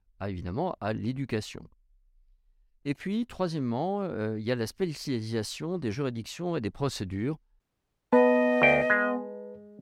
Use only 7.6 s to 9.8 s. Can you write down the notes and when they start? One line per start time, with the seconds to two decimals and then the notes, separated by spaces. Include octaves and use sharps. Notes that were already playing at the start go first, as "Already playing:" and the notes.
8.12 B3 B4 D#5 A5
8.62 D2 G5
8.90 G#3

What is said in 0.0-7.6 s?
à, évidemment à l'éducation. Et puis, troisièmement, euh, il y a la spécialisation des juridictions et des procédures,